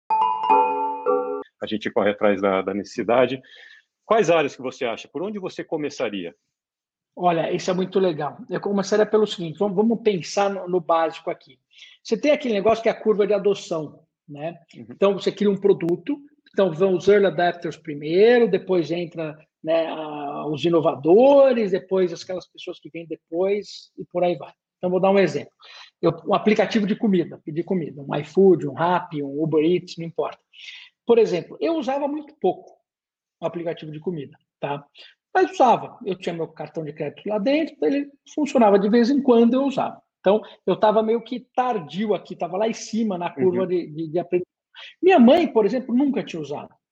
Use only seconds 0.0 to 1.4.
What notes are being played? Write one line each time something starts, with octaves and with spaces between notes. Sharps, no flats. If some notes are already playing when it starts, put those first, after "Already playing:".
A5
B5
B5
C#4 G#4 B4 A5
C#4 G#4 B4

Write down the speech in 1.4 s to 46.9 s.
a gente corre atrás da, da necessidade. Quais áreas que você acha? Por onde você começaria? Olha, isso é muito legal. Eu começaria pelo seguinte: vamos, vamos pensar no, no, básico aqui. Você tem aquele negócio que é a curva de adoção, né? Uhum. Então você cria um produto, então vão os early adapters primeiro, depois entra né, a, os inovadores, depois aquelas pessoas que vêm depois e por aí vai. Então vou dar um exemplo. Eu, um aplicativo de comida, pedir comida, um iFood, um Rappi, um Uber Eats, não importa. Por exemplo, eu usava muito pouco o aplicativo de comida, tá? Mas usava. Eu tinha meu cartão de crédito lá dentro, ele funcionava de vez em quando, eu usava. Então, eu estava meio que tardio aqui, estava lá em cima na curva uhum. de, de, de aprendizagem. Minha mãe, por exemplo, nunca tinha usado.